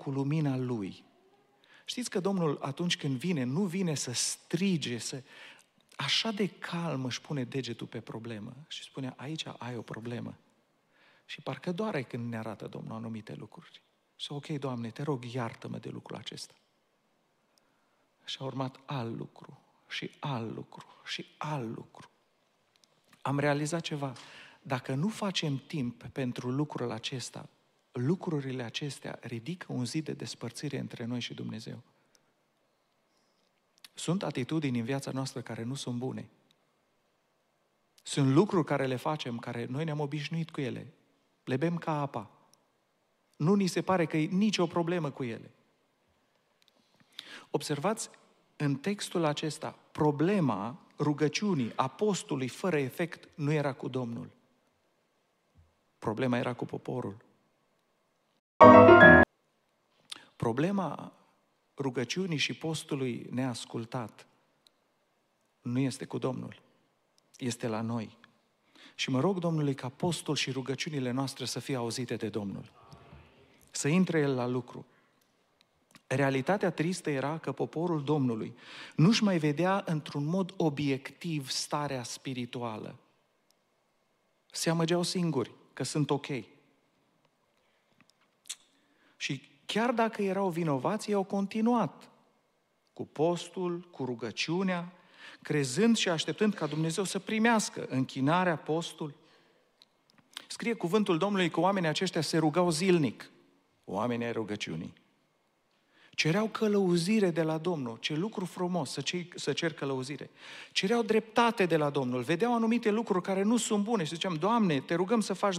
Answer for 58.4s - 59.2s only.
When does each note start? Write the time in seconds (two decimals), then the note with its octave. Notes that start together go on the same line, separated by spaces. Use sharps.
58.61 G#2 B3 D#4 A#5 C#6
58.74 E5
58.88 F4
59.00 E2 D#4 G#6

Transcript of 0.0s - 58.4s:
cu lumina Lui. Știți că Domnul atunci când vine, nu vine să strige, să... Așa de calm își pune degetul pe problemă și spune, aici ai o problemă. Și parcă doare când ne arată Domnul anumite lucruri. Și ok, Doamne, te rog, iartă-mă de lucrul acesta. Și a urmat alt lucru, și alt lucru, și alt lucru. Am realizat ceva. dacă nu facem timp pentru lucrul acesta, lucrurile acestea ridică un zid de despărțire între noi și Dumnezeu. Sunt atitudini în viața noastră care nu sunt bune. Sunt lucruri care le facem, care noi ne-am obișnuit cu ele. Le bem ca apa. Nu ni se pare că e nicio problemă cu ele. Observați în textul acesta, problema rugăciunii apostolului fără efect nu era cu Domnul. Problema era cu poporul.